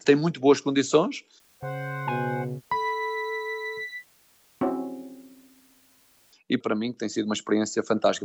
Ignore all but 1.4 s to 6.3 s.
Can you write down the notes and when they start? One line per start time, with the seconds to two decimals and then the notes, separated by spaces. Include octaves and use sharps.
1.63 C#3 C5 F#5
2.07 B2 G#5
2.71 A4 B5 B6
4.61 C4 C#4 E4 F#4